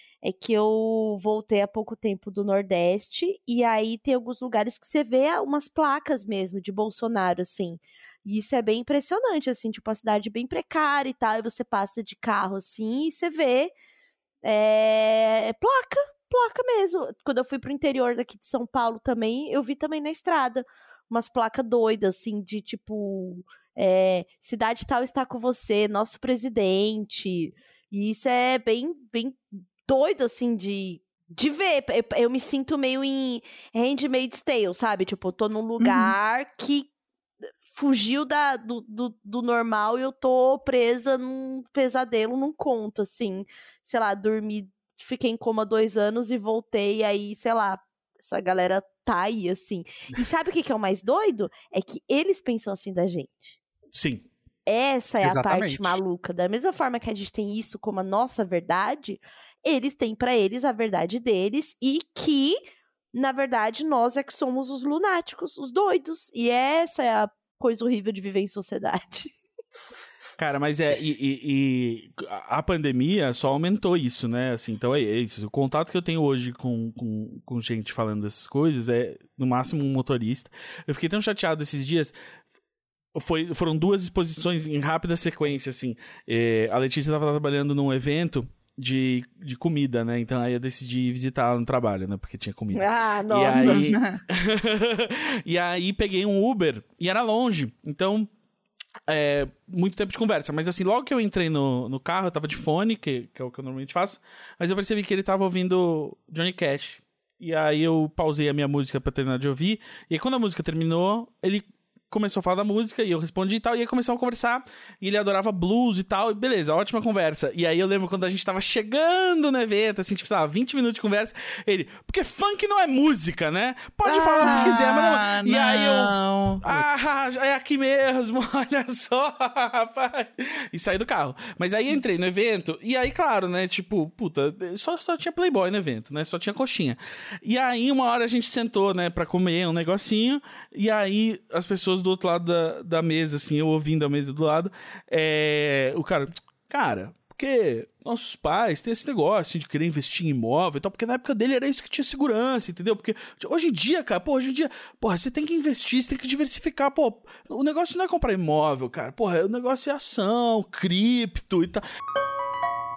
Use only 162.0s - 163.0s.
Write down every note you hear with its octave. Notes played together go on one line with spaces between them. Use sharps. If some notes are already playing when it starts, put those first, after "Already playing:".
Already playing: C#6
D#6
C#5 C#6
B5
B5
F5 C#6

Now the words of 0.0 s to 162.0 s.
é que eu voltei há pouco tempo do Nordeste e aí tem alguns lugares que você vê umas placas mesmo de Bolsonaro, assim. E isso é bem impressionante, assim, tipo, a cidade bem precária e tal, e você passa de carro, assim, e você vê é, placa, placa mesmo. Quando eu fui pro interior daqui de São Paulo também, eu vi também na estrada umas placas doidas, assim, de tipo, é, cidade tal está com você, nosso presidente. E isso é bem, bem doido, assim, de, de ver. Eu, eu me sinto meio em Handmaid's Tale, sabe? Tipo, eu tô num lugar que fugiu da, do, do, do normal e eu tô presa num pesadelo, num conto, assim. Sei lá, dormi, fiquei em coma dois anos e voltei, e aí, sei lá, essa galera tá aí, assim. E sabe o que, que é o mais doido? É que eles pensam assim da gente. Sim. Essa é a Exatamente. parte maluca. Da mesma forma que a gente tem isso como a nossa verdade, eles têm pra eles a verdade deles e que, na verdade, nós é que somos os lunáticos, os doidos. E essa é a coisa horrível de viver em sociedade. Cara, mas é. E, e- e a pandemia só aumentou isso, né? Assim, então é isso. O contato que eu tenho hoje com, com, com gente falando dessas coisas é, no máximo, um motorista. Eu fiquei tão chateado esses dias. Foi, foram duas exposições em rápida sequência, assim. É, a Letícia estava trabalhando num evento de, de comida, né? Então aí eu decidi visitá-la no trabalho, né? Porque tinha comida. Ah, E aí, e aí peguei um Uber e era longe. Então, é, muito tempo de conversa. Mas assim, logo que eu entrei no, no carro, eu tava de fone, que, que é o que eu normalmente faço. Mas eu percebi que ele tava ouvindo Johnny Cash. E aí eu pausei a minha música pra terminar de ouvir. E aí quando a música terminou, ele começou a falar da música e eu respondi e tal. E aí começamos a conversar. E ele adorava blues e tal. E beleza, ótima conversa. E aí eu lembro quando a gente tava chegando no evento, assim, tipo, sei lá, 20 minutos de conversa. Ele, porque funk não é música, né? Pode Ah, falar o que quiser, mas não. E aí eu. não. Ah, é aqui mesmo, olha só, rapaz. E saí do carro. Mas aí entrei no evento, e aí, claro, né? Tipo, puta, só, só tinha Playboy no evento, né? Só tinha coxinha. E aí, uma hora a gente sentou, né, pra comer um negocinho, e aí as pessoas do outro lado da, da mesa, assim, eu ouvindo a mesa do lado, é, o cara, cara, porque nossos pais têm esse negócio de querer investir em imóvel e tal, porque na época dele era isso que tinha segurança, entendeu? Porque hoje em dia, cara, pô, hoje em dia, porra, você tem que investir, você tem que diversificar, pô, o negócio não é comprar imóvel, cara, porra, o negócio é ação, cripto e tal.